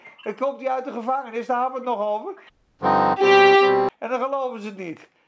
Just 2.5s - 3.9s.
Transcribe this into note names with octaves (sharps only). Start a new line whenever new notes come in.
G2 D3 F3 C4 D#4
B2 G3 C4 G4
B2 G3 C4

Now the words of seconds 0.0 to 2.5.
Dan komt hij uit de gevangenis, daar hebben we het nog over.